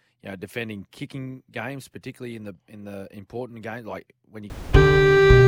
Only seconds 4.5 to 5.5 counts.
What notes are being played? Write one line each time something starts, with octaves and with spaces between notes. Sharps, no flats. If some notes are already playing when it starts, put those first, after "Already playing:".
D3 G4
B2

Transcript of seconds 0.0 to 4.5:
You know, defending kicking games, particularly in the in the important games, like when you